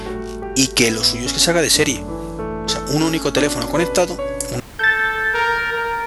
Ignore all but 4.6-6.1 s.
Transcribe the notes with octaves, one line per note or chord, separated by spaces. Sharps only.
A4 G6 A6
A#4
A#4